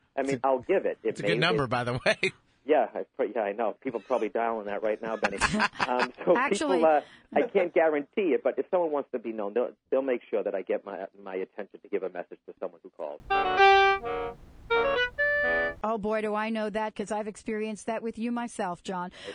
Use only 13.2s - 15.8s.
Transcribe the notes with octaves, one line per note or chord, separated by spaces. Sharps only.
D3 F#3 A#3 G4
F#4
G4
D3 F#3 A#3
D3 F#3 A#3 A#4
C#5
B4
D5
C#3 E3 B3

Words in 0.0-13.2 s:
I mean, I'll give it. It It's a good number, it- by the way. yeah, I, pr- yeah, I know. People probably dialing that right now, Benny. Um, so Actually- people, uh, I can't guarantee it, but if someone wants to be known, they'll, they'll make sure that I get my my attention to give a message to someone who calls.